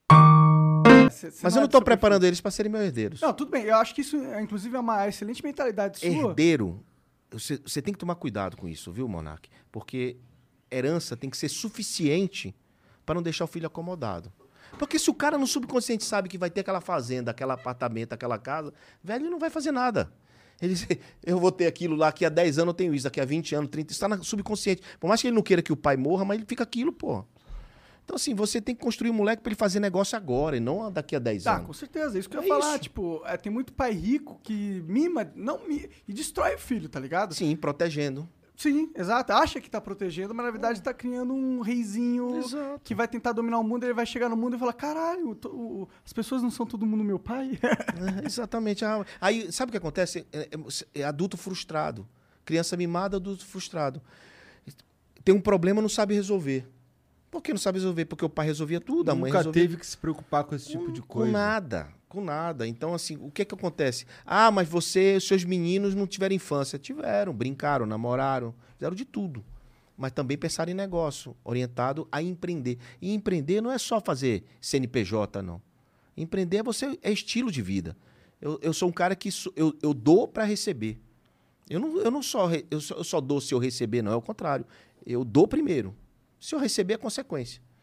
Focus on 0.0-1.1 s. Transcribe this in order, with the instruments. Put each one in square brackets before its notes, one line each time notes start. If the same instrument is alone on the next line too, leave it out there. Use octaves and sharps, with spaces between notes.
[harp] D#3 D6 [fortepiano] C#6
[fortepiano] A#3 C4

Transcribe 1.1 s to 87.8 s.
Você, você mas não eu é não do seu preparando eles para serem meus herdeiros. Não, tudo bem. Eu acho que isso, é, inclusive, é uma excelente mentalidade sua. herdeiro, você, você tem que tomar cuidado com isso, viu, Monark? Porque herança tem que ser suficiente para não deixar o filho acomodado. Porque se o cara no subconsciente sabe que vai ter aquela fazenda, aquele apartamento, aquela casa, velho, ele não vai fazer nada. Ele, eu vou ter aquilo lá, daqui a 10 anos eu tenho isso, daqui a 20 anos, 30, está no subconsciente. Por mais que ele não queira que o pai morra, mas ele fica aquilo, pô. Então, assim, você tem que construir um moleque para ele fazer negócio agora e não daqui a 10 Tá, anos. com certeza. Isso que eu É ia falar. isso. Tipo, é, tem muito pai rico que mima, não mi- e destrói o filho, tá ligado? Sim, protegendo. Sim, exato. Acha que tá protegendo, mas na verdade tá criando um reizinho Exato. que vai tentar dominar o mundo. Ele vai chegar no mundo e falar: caralho, o- as pessoas não são todo mundo meu pai. É, exatamente. Ah, Aí, sabe o que acontece? É, é- é adulto frustrado. criança mimada, adulto frustrado. Tem um problema, não sabe resolver. Por que não sabe resolver? Porque o pai resolvia tudo, a mãe Nunca resolvia teve que se preocupar com esse tipo de com coisa. nada, com nada. Então, assim, o que que acontece? Ah, mas você, os seus meninos não tiveram infância. Tiveram, brincaram, namoraram, fizeram de tudo. Mas também pensaram em negócio, orientado a empreender. E empreender não é só fazer CNPJ, não. Empreender é você é estilo de vida. Eu, eu sou um cara que eu, eu dou para receber. Eu não, eu não só, eu só eu só dou se eu receber, não. É o contrário. Eu dou primeiro. Se eu receber, é consequência.